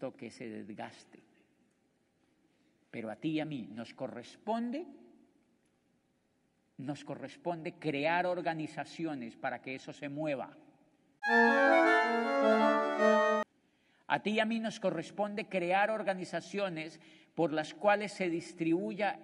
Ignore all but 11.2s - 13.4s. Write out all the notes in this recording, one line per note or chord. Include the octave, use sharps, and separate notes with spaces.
G#5
A#3 A5
G#5
C#4
G5
E4
F#5
A4 F5
A#3
C#4
A3 E5
F5
D4 E5
F#4
A3 D#5
A3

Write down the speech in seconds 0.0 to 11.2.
toque ese desgaste. Pero a ti y a mí nos corresponde nos corresponde crear organizaciones para que eso se mueva.